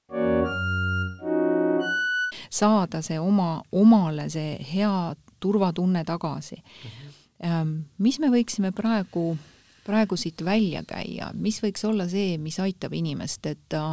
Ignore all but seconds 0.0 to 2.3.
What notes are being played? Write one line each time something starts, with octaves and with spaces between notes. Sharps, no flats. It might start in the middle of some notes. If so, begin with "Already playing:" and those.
E2 A#3 C#4 F#4 C#5 D5
F#2 F6
F3 C#4 D#4 F#4
F#6